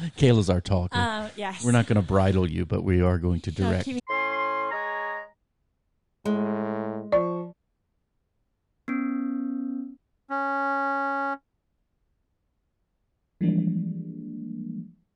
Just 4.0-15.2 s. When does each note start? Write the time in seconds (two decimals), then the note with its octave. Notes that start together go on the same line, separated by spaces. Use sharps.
4.09 A2 C#4 C6
4.72 G#3 G#4 C#5 A#5
6.25 A2 G#3
7.12 F3 D5 C#6
8.88 B3 C#4
10.30 C#4
13.41 E3 F3 G3 G#3 A#3 D4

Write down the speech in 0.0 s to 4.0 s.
Kayla's our talker. Um, yes. We're not going to bridle you, but we are going to No, direct keep me